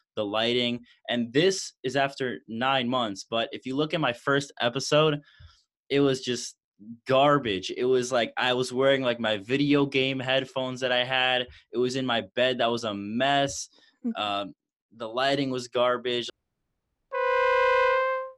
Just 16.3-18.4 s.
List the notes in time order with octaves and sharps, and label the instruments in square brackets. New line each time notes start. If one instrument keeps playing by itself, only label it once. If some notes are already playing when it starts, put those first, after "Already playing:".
[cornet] B4 [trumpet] C5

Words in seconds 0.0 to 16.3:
the lighting. And this is after 9 months, but if you look at my first episode, it was just garbage. It was like I was wearing like my video game headphones that I had. It was in my bed that was a mess. Um the lighting was garbage.